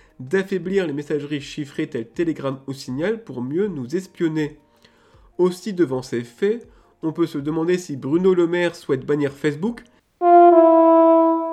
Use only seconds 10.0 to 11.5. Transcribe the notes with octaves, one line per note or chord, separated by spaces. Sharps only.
F4
E4